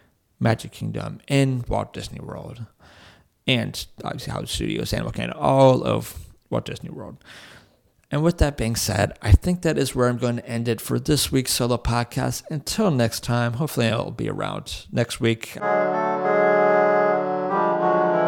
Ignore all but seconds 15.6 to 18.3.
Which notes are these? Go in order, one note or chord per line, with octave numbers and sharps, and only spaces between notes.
D3 F#3 G#3 G#4
A3 A4
G#3 G#4
D3 F3 G3 G#3 G4
F#3 F#4
E3 E4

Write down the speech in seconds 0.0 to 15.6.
Magic Kingdom in Walt Disney World, and obviously Hollywood Studios, Animal Kingdom, all of Walt Disney World. And with that being said, I think that is where I'm going to end it for this week's solo podcast. Until next time, hopefully I'll be around next week.